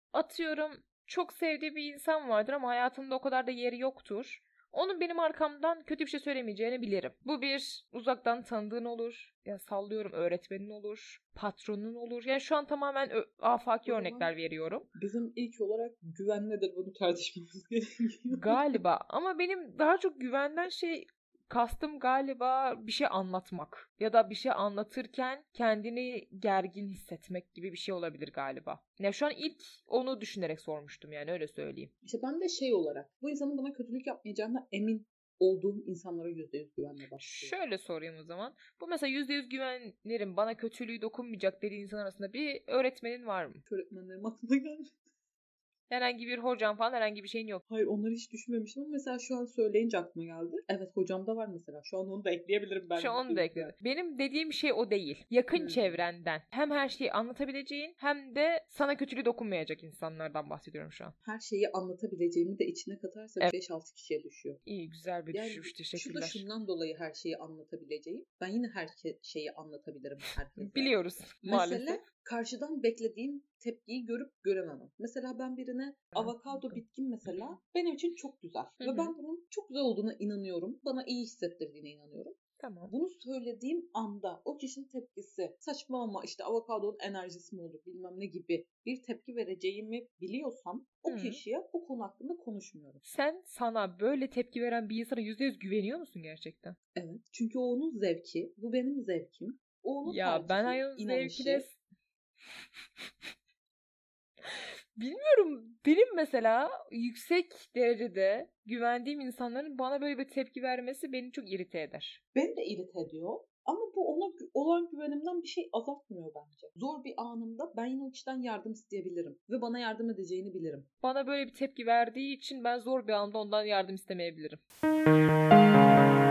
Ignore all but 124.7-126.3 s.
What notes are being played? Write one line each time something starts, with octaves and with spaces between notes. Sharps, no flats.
D#4
D#3
D#3
G#3 F5
C#3
C#3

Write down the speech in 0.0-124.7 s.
Atıyorum çok sevdiği bir insan vardır ama hayatında o kadar da yeri yoktur. Onun benim arkamdan kötü bir şey söylemeyeceğini bilirim. Bu bir uzaktan tanıdığın olur. Ya sallıyorum öğretmenin olur. Patronun olur. Yani şu an tamamen afaki örnekler veriyorum. Bizim ilk olarak güven nedir bunu tartışmamız gerekiyor. Galiba ama benim daha çok güvenden şey kastım galiba bir şey anlatmak ya da bir şey anlatırken kendini gergin hissetmek gibi bir şey olabilir galiba. Ya şu an ilk onu düşünerek sormuştum yani öyle söyleyeyim. İşte ben de şey olarak bu insanın bana kötülük yapmayacağına emin olduğum insanlara %100 güvenle başlıyorum. Şöyle sorayım o zaman. Bu mesela %100 güvenirim bana kötülüğü dokunmayacak dediği insan arasında bir öğretmenin var mı? Öğretmenlerim aklıma gelmedi. Herhangi bir hocam falan herhangi bir şeyin yok. Hayır onları hiç düşünmemiştim ama mesela şu an söyleyince aklıma geldi. Evet hocam da var mesela. Şu an onu da ekleyebilirim ben. Şu an onu da ekledim. Benim dediğim şey o değil. Yakın hmm. çevrenden hem her şeyi anlatabileceğin hem de sana kötülüğü dokunmayacak insanlardan bahsediyorum şu an. Her şeyi anlatabileceğimi de içine katarsak evet. 5-6 kişiye düşüyor. İyi güzel bir yani düşüş teşekkürler. Şu da şundan dolayı her şeyi anlatabileceğim. Ben yine her şeyi anlatabilirim herkese. Biliyoruz maalesef. Mesela karşıdan beklediğim tepkiyi görüp görememem. Mesela ben birine avokado bitkin mesela benim için çok güzel. Ve ben bunun çok güzel olduğuna inanıyorum. Bana iyi hissettirdiğine inanıyorum. Tamam. Bunu söylediğim anda o kişinin tepkisi saçma ama işte avokadonun enerjisi mi olur bilmem ne gibi bir tepki vereceğimi biliyorsam o Hı. kişiye bu konu hakkında konuşmuyorum. Sen sana böyle tepki veren bir insana %100 güveniyor musun gerçekten? Evet. Çünkü o onun zevki. Bu benim zevkim. O onun ya tercihi, ben ayın zevkine Bilmiyorum. Benim mesela yüksek derecede güvendiğim insanların bana böyle bir tepki vermesi beni çok irite eder. Beni de irite ediyor. Ama bu ona olan güvenimden bir şey azaltmıyor bence. Zor bir anımda ben yine o kişiden yardım isteyebilirim. Ve bana yardım edeceğini bilirim. Bana böyle bir tepki verdiği için ben zor bir anda ondan yardım istemeyebilirim.